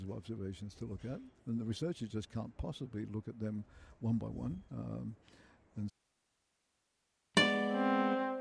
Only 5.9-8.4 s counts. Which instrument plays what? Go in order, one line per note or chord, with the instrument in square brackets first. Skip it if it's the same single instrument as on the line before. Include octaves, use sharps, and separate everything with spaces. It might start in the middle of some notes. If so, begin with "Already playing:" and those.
[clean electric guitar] G#3 B3 [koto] D5
[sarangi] C4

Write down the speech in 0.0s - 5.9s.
of observations to look at, and the researchers just can't possibly look at them one by one. Um, and